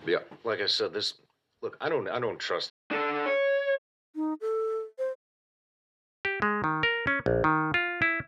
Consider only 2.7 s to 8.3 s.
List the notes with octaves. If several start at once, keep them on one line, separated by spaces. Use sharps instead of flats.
D4 A4
C#5
D#4
A4
C5
G4
G#3
D#3
A#4
C#4
A#1
D#3
F4
E4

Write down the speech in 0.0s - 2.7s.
Yeah. like I said, this. Look, I don't. I don't trust